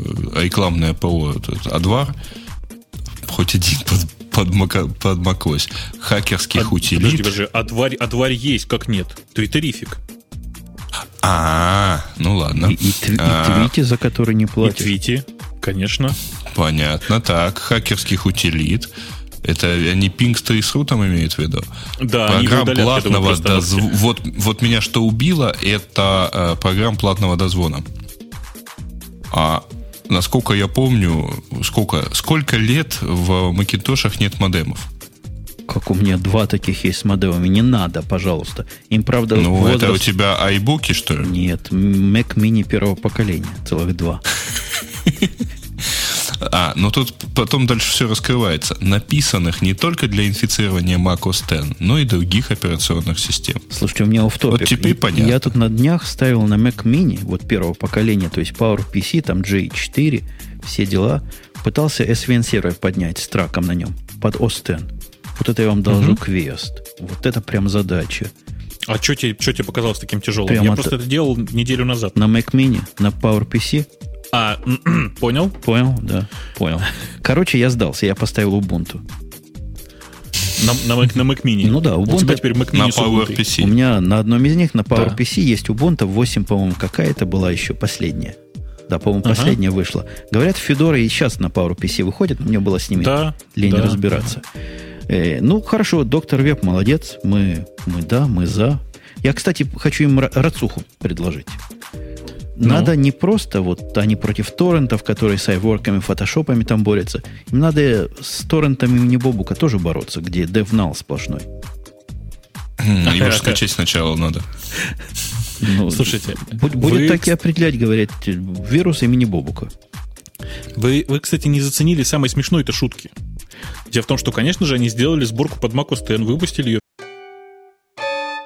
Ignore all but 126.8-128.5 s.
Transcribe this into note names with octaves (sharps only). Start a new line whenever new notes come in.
G4 F#5
D4 C#5 A5 D#6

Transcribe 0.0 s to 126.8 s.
рекламное ПО. Адвар. Хоть один под, под, мака, под macOS. Хакерских а, утилит. Подожди, подожди. Адварь, адварь есть, как нет? Твиттерифик. А, ну ладно. И, и, тв, а, и твити, за который не платят. И твити, конечно. Понятно. Так, хакерских утилит. Это они Ping Trace там имеют в виду? Да, программ платного дозв... вот, вот меня что убило, это э, программ платного дозвона. А насколько я помню, сколько, сколько лет в Макинтошах нет модемов? Как у меня два таких есть с модемами. Не надо, пожалуйста. Им, правда, Ну, возраст... это у тебя айбуки, что ли? Нет, Mac Mini первого поколения. Целых два. А, но тут потом дальше все раскрывается. Написанных не только для инфицирования macOS X, но и других операционных систем. Слушайте, у меня автопик. Вот теперь понятно. Я тут на днях ставил на Mac Mini, вот первого поколения, то есть PowerPC, там J4, все дела. Пытался SVN сервер поднять с траком на нем под OS X. Вот это я вам должу угу. квест. Вот это прям задача. А что тебе, что тебе показалось таким тяжелым? Прямо я просто это делал неделю назад. На Mac Mini, на PowerPC а, понял? Понял, да, понял. Короче, я сдался, я поставил Ubuntu. На, на, Mac, на Mac Mini. Ну да, Ubuntu. У тебя теперь Mac Mini на PowerPC. У меня на одном из них, на PowerPC, да. есть Ubuntu 8, по-моему, какая-то была еще последняя. Да, по-моему, ага. последняя вышла. Говорят, Федора и сейчас на PowerPC выходит, но мне было с ними да, лень да, разбираться. Да. Э, ну, хорошо, доктор Веб молодец. Мы, мы да, мы за. Я, кстати, хочу им рацуху предложить. Ну. Надо не просто вот они против торрентов, которые с айворками, фотошопами там борются. Им надо с торрентами имени Бобука тоже бороться, где DevNull сплошной. Его же скачать сначала надо. Ну, Слушайте, будет вы... так и определять, говорят, вирус имени Бобука. Вы, вы, кстати, не заценили самой смешной это шутки. Дело в том, что, конечно же, они сделали сборку под Mac OS X, выпустили ее,